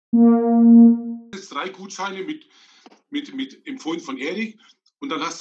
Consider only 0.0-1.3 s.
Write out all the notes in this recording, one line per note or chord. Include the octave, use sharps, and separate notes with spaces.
A#3